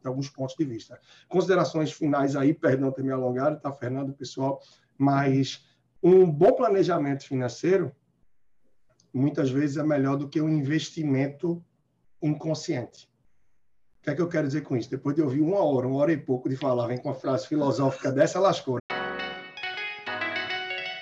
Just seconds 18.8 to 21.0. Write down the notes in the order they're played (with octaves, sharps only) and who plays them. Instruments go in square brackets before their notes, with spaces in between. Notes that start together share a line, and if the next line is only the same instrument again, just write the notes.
[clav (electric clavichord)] C#2 C#3 F#3 B3 F#4 F#5
F#4 F#5
G#5
F#4 F#5
G#4 G#5
G#2 G#3 B3 F#4 F#5
E4 E5
F#4 F#5
F#4 F#5
C#5
E5
F#5